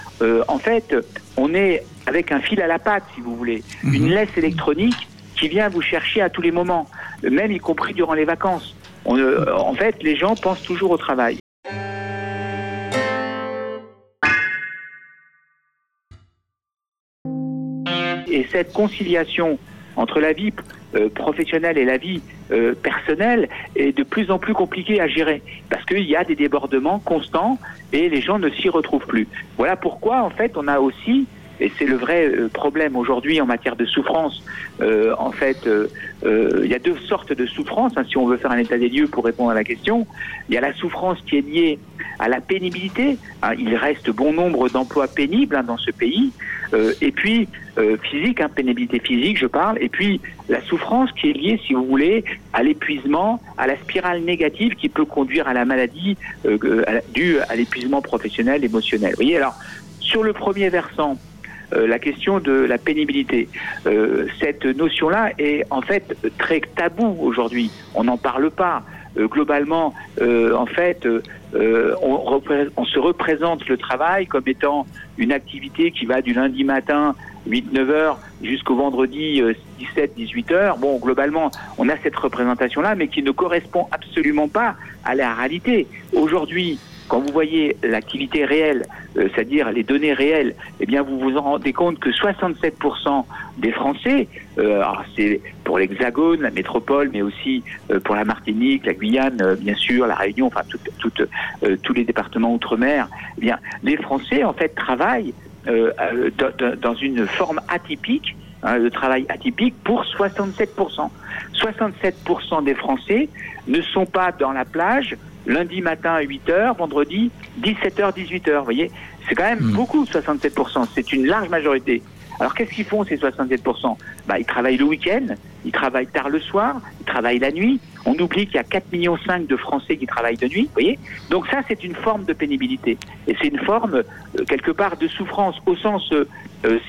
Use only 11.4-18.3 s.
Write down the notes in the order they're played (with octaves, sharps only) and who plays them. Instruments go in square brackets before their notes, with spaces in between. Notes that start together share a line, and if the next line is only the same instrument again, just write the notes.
[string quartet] G#2 G3
[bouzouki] A3 C4
[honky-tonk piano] F#6 G#6 A#6 C7 D#7 E7
[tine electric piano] D#3 C4
[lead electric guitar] F3